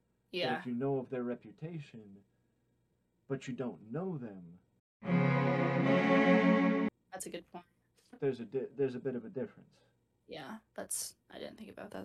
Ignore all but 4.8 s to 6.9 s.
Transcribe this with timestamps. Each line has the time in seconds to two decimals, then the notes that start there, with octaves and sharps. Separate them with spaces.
5.05 C#3 F3 B3
5.83 F#3 A3 C#4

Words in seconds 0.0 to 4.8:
yeah, if you know of their reputation, but you don't know them,